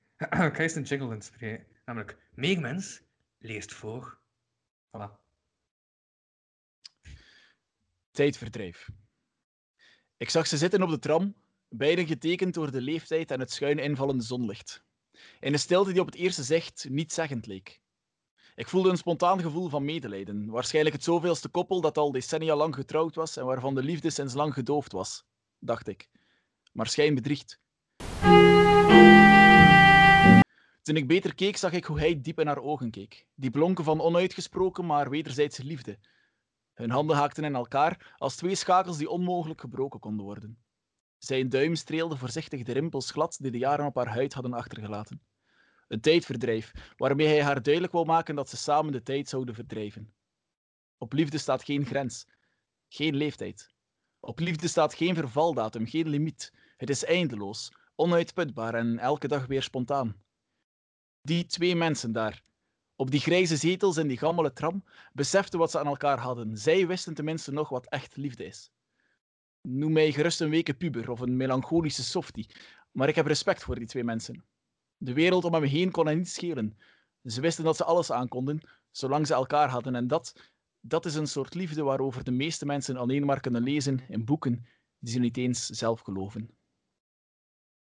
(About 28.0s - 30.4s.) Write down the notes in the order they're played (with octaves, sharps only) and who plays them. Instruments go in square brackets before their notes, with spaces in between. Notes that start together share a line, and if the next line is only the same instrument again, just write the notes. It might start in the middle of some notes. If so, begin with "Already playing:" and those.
[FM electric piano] F2 C#3 F3 [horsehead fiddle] G#4
[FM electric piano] E3 G#3 C#4 F4 A#4 [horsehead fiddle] G4
[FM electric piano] F2 D3 F3
A2 F#3 A#3 C#4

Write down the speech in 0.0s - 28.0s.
ik ga eerst een jingle inspreken. Namelijk, Meegmens leest voor. Voilà. Tijdverdrijf. Ik zag ze zitten op de tram, beiden getekend door de leeftijd en het schuin invallende zonlicht. In een stilte die op het eerste zicht niet zeggend leek. Ik voelde een spontaan gevoel van medelijden, waarschijnlijk het zoveelste koppel dat al decennia lang getrouwd was en waarvan de liefde sinds lang gedoofd was, dacht ik. Maar schijn bedriegt.